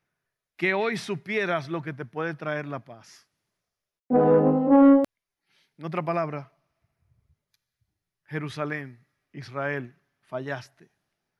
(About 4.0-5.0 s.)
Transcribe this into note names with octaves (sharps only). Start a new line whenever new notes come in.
D#3 G#3 B3
C4
C#4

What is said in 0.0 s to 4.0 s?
que hoy supieras lo que te puede traer la paz?